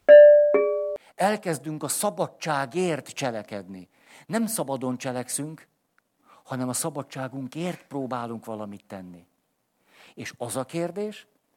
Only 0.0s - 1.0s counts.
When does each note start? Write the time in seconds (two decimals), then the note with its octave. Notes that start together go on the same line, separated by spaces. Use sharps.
0.09 D5
0.54 G#4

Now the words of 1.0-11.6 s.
elkezdünk a szabadságért cselekedni. Nem szabadon cselekszünk, hanem a szabadságunkért próbálunk valamit tenni. És az a kérdés,